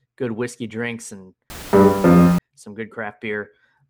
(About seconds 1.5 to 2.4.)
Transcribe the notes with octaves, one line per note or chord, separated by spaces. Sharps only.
G2 G3
F2 F3